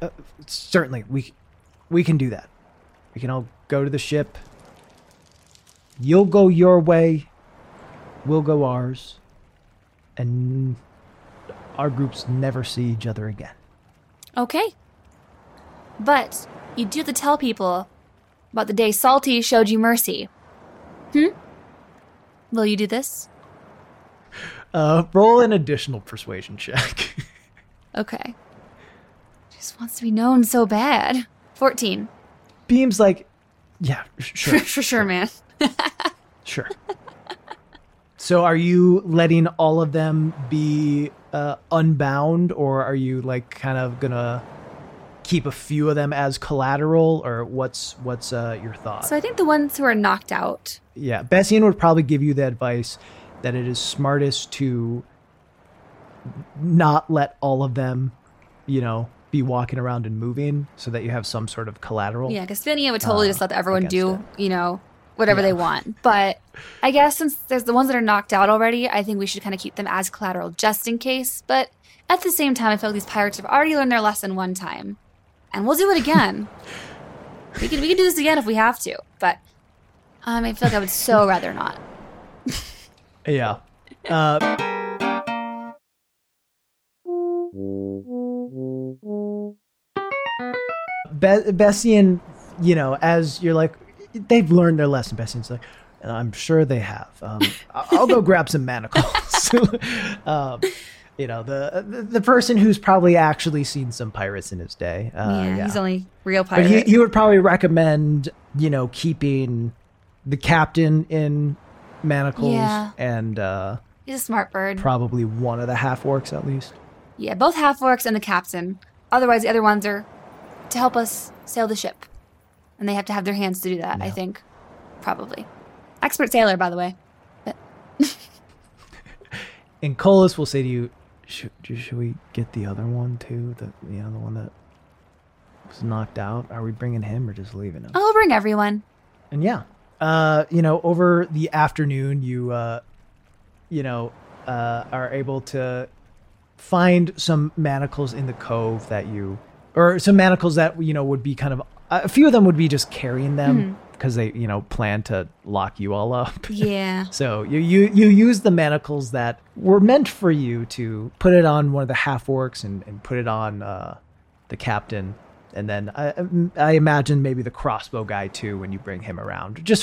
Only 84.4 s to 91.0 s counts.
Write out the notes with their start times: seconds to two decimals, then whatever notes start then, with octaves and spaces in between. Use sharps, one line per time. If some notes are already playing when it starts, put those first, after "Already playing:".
84.41 A3 B3 D#4 C5 D5 F#5
84.58 G3 G#4 A#4 B4
85.00 G3 A#3 C#4 D5 G5
85.27 A#3
87.07 F4
87.54 G2
88.06 B3
88.50 C3
89.05 G#3
89.97 G4
90.11 C#5
90.26 A#5
90.39 B3
90.54 B4
90.69 E5
90.88 F#5